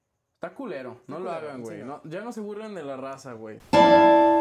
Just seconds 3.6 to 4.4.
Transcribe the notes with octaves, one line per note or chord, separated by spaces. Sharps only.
E4 D5 F5 A5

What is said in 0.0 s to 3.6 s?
Está culero, no lo hagan, güey. sí, No, ya no se burlen de la raza, güey.